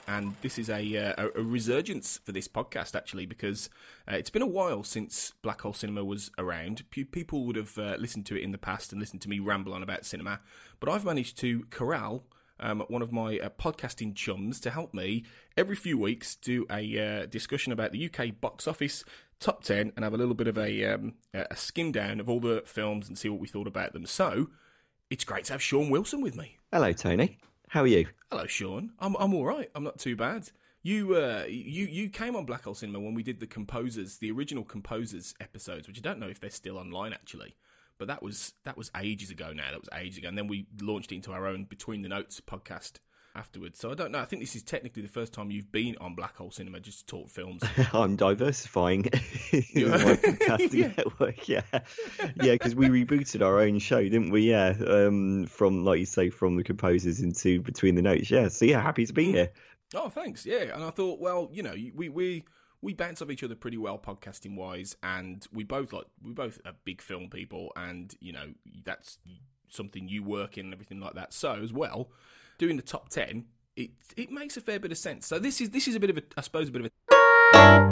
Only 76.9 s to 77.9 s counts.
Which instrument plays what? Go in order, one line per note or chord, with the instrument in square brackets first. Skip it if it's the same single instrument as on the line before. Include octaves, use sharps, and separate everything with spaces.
[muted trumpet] A#4 [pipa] B4 C#5
[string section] G2 [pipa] C#4 D4 [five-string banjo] E4 C#5